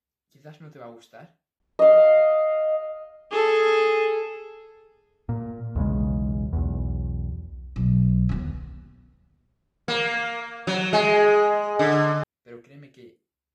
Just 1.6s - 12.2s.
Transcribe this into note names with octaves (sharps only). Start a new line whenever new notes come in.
D#5 F5
G#4 A4
A#2
B1 E2 C#3 G#3
B1 E2
B1
D#2 B3
A#3
F#3
G#3
D3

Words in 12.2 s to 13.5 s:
pero créeme que